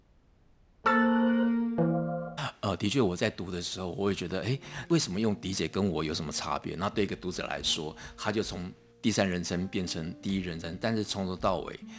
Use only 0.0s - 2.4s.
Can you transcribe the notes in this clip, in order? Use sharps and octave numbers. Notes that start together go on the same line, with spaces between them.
A#3 A4 C5 C#6 E6 F#6 A6
E3 C5 D5 F5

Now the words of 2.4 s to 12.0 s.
呃，的确我在读的时候，我会觉得，哎，为什么用迪姐跟我有什么差别？那对一个读者来说，他就从第三人称变成第一人称，但是从头到尾，